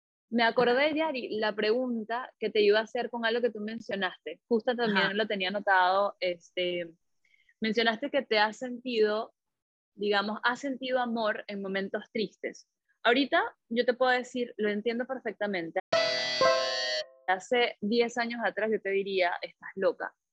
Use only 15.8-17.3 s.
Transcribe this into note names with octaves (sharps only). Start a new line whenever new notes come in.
D#5 E5 F#5
C5 E5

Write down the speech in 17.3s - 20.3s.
Hace 10 años atrás yo te diría, estás loca.